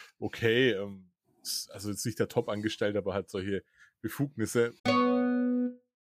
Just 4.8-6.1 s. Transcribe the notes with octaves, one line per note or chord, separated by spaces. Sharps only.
B3 C#5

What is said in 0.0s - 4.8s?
okay, ähm, also jetzt nicht der Top-Angestellte, aber hat solche Befugnisse.